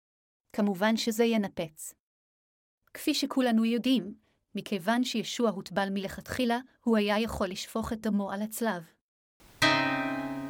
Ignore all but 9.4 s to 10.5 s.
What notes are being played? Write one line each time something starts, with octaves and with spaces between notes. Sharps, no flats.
C#3 C4 D#4 E5 G5 G#5